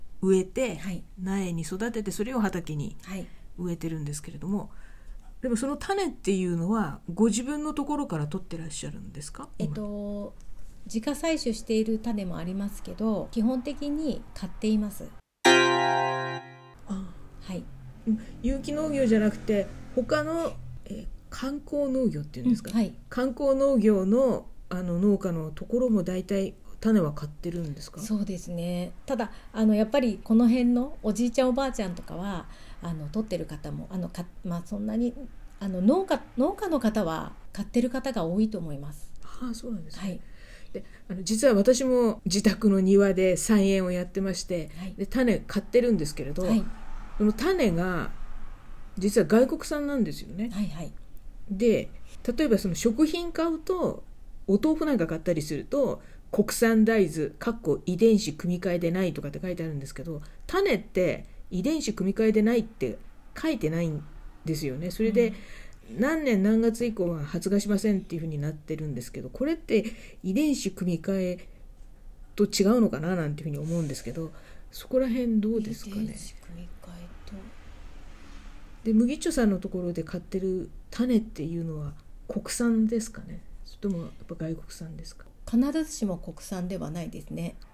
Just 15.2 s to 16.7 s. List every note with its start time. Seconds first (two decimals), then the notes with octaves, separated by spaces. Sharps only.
15.45 C3 F4 G5 G#5 A#5 B6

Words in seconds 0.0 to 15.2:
植えて、はい、苗に育ててそれを畑に植えてるんですけれども、でもその種っていうのはご自分のところから取ってらっしゃるんですか？えっと自家採取している種もありますけど基本的に買っています。